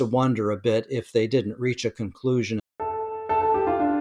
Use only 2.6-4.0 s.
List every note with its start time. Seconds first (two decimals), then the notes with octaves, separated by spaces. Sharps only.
2.80 A4
3.29 A4
3.42 A4
3.54 G4
3.67 F4
3.80 D4